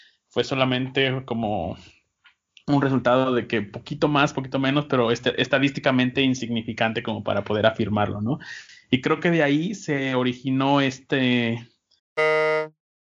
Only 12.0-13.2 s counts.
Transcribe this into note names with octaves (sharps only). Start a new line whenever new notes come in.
D#3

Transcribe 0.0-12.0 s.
fue solamente como un resultado de que poquito más, poquito menos, pero este, estadísticamente insignificante como para poder afirmarlo, ¿no? Y creo que de ahí se originó este,